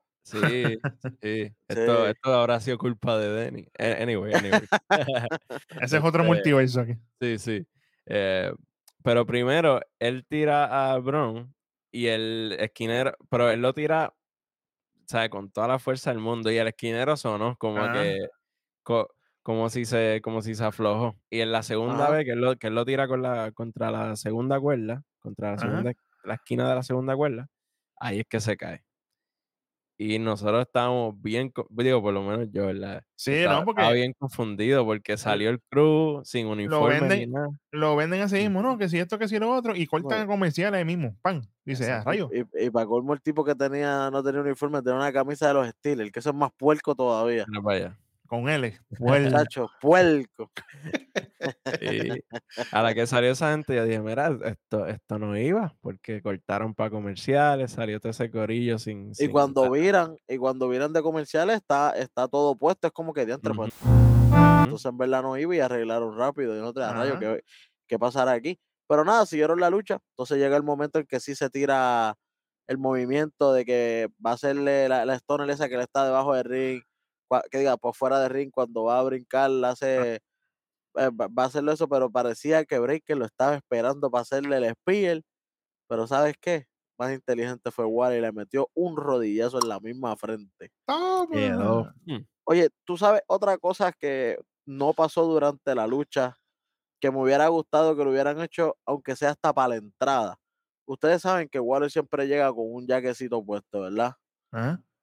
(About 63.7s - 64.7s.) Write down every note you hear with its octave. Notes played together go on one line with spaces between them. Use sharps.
C2 A#2
E3 D4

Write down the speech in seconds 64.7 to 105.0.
entonces en verdad no iba y arreglaron rápido. Y no te da rayo. ¿qué, qué pasará aquí? Pero nada, siguieron la lucha. Entonces llega el momento en que sí se tira el movimiento de que va a hacerle la, la stoner esa que le está debajo del ring, que diga, por fuera del ring, cuando va a brincar, la hace, eh, va a hacerlo eso, pero parecía que Breaker lo estaba esperando para hacerle el spear. Pero ¿sabes qué? Más inteligente fue Waller y le metió un rodillazo en la misma frente. Quedó. Toma. Mm. Oye, tú sabes otra cosa que no pasó durante la lucha, que me hubiera gustado que lo hubieran hecho, aunque sea hasta para la entrada. Ustedes saben que Waller siempre llega con un jaquecito puesto, ¿verdad? Ajá.